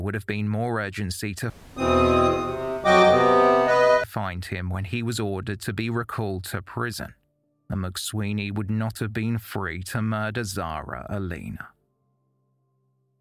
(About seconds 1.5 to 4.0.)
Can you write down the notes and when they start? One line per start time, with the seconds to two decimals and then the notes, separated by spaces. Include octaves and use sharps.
1.77 E2 B2 E3 C4 D#6
2.44 C3
2.85 F2 F#3 F#4 D#5 G5 D6
3.10 C3 B3
3.67 B4 D#5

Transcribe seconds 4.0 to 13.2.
find him when he was ordered to be recalled to prison, and McSweeney would not have been free to murder Zara Aleena.